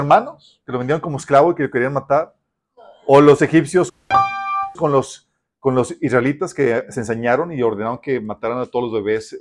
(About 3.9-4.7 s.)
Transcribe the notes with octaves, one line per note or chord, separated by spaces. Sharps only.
G5 D6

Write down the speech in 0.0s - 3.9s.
hermanos, que lo vendían como esclavo y que lo querían matar. O los egipcios